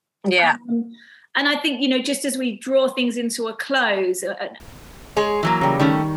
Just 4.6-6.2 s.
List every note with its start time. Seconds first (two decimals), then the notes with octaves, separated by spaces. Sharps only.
5.16 G#3 G#4 C#5
5.43 E3 F#3 A#3
5.61 C#3 G3
5.80 D#3 G3 A3 C#4 C#6